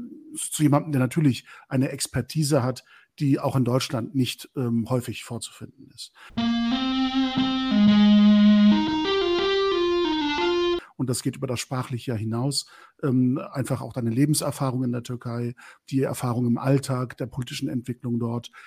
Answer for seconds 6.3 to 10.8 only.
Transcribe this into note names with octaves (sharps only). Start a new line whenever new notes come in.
A#3
C4
C4
G#3
G#3
D#4
D#4
G4
F4
G4
F4
D#4
D4
F4